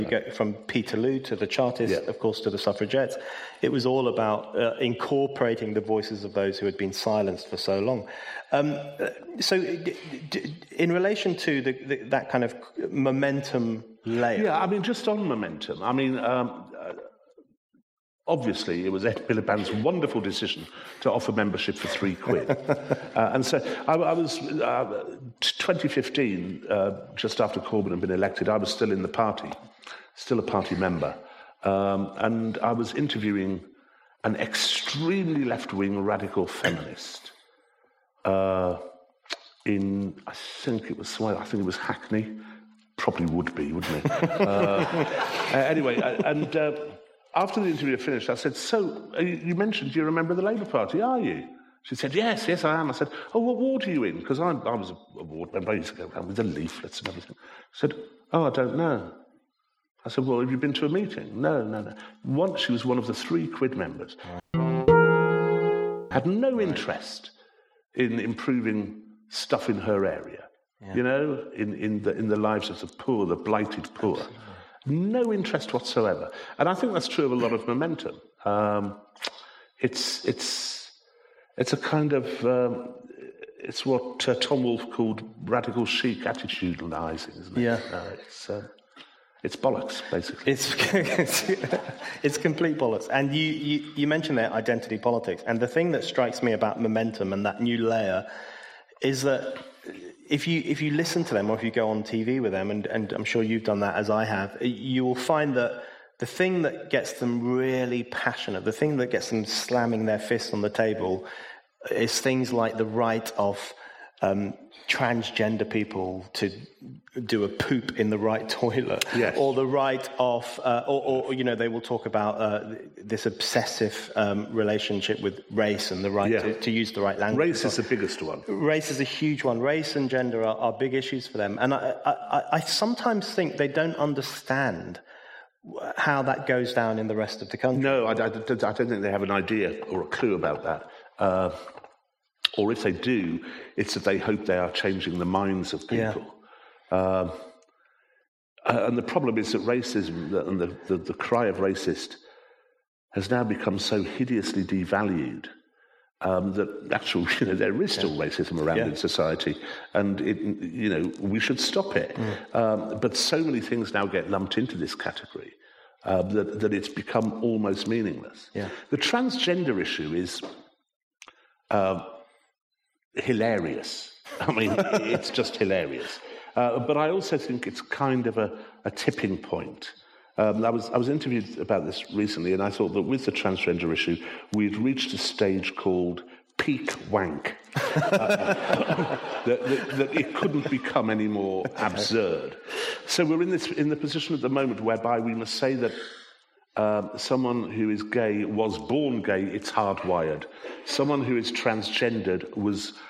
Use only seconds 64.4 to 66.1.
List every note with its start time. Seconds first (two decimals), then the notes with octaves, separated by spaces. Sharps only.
64.54 F#2 C3 E3
64.88 E3 F3 G#4 A#4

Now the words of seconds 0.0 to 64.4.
You get from Peterloo to the Chartists, yeah. of course, to the suffragettes. It was all about uh, incorporating the voices of those who had been silenced for so long. Um, so, d- d- in relation to the, the, that kind of momentum layer. Yeah, I mean, just on momentum. I mean, um, uh, obviously, it was Ed Miliband's wonderful decision to offer membership for three quid. uh, and so I, I was, uh, 2015, uh, just after Corbyn had been elected, I was still in the party, still a party member. Um, and I was interviewing an extremely left wing radical feminist. Uh, in, I think it was, I think it was Hackney, probably would be, wouldn't it? uh, anyway, uh, and uh, after the interview finished, I said, "So uh, you mentioned you remember the Labour Party, are you?" She said, "Yes, yes, I am." I said, "Oh, what ward are you in?" Because I, I was a ward member. I used to go around with the leaflets and everything. I said, "Oh, I don't know." I said, "Well, have you been to a meeting?" No, no, no. Once she was one of the three quid members, right.